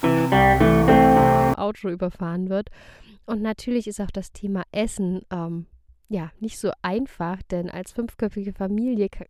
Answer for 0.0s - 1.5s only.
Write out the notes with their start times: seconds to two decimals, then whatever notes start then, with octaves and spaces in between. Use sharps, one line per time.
0.03 C3 E3
0.32 C2 G3
0.60 E3 A3
0.88 A3 C4
1.16 C3